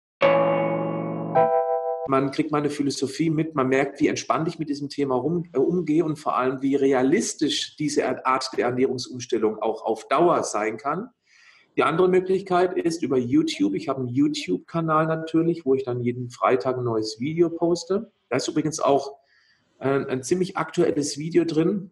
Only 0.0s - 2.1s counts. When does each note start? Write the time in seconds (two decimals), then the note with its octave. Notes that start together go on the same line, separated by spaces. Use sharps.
0.22 A#2 E3 C#5
1.35 B4 E5 G5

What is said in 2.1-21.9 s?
Man kriegt meine Philosophie mit, man merkt, wie entspannt ich mit diesem Thema rum, äh, umgehe und vor allem, wie realistisch diese Art der Ernährungsumstellung auch auf Dauer sein kann. Die andere Möglichkeit ist über YouTube. Ich habe einen YouTube-Kanal natürlich, wo ich dann jeden Freitag ein neues Video poste. Da ist übrigens auch ein, ziemlich aktuelles Video drin.